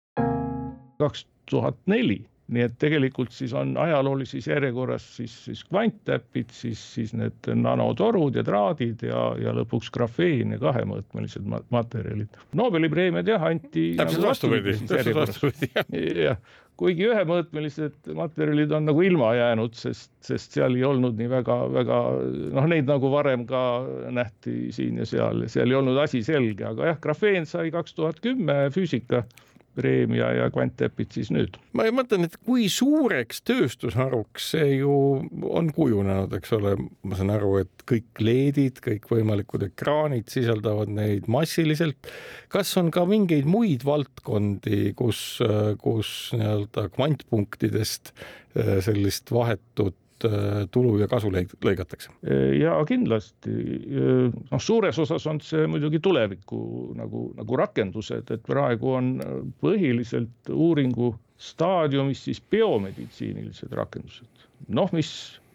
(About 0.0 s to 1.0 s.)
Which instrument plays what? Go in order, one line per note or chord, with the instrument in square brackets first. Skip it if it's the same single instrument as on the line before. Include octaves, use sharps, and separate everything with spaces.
[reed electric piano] D#2 C3 A#3 C4 G#5